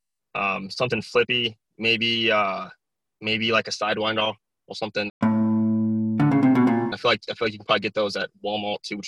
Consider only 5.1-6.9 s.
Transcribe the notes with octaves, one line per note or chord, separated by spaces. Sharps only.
A2
D3
C#3
C3
B2
A#2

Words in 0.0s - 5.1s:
um, something flippy, maybe uh, maybe like a sidewinder or something.